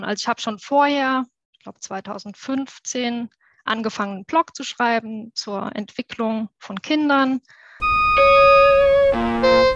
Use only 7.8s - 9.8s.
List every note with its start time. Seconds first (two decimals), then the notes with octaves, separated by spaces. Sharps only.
7.82 D#6
8.18 C#5
9.13 A#2
9.43 C5